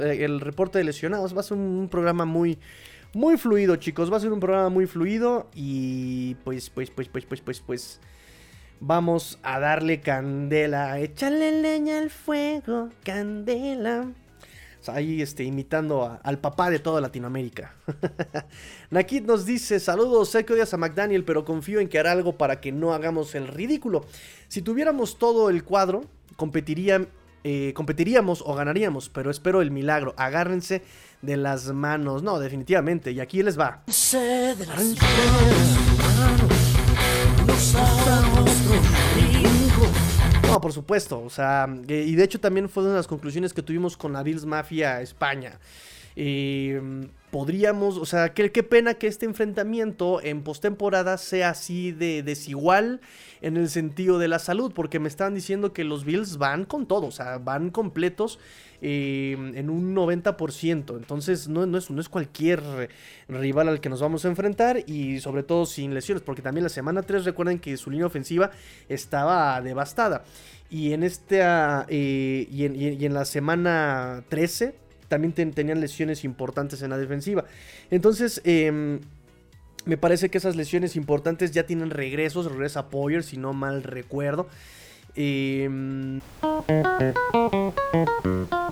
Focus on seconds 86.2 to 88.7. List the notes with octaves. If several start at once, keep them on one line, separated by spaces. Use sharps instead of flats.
D#4
D#3
F#4
C3
B4
A#3
G3
C#5
E3
A#4
F#2
F4